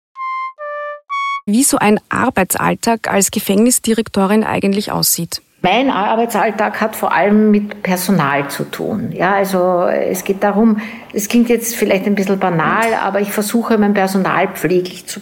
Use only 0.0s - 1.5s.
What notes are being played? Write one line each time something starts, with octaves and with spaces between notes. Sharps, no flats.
C6
D5
C#6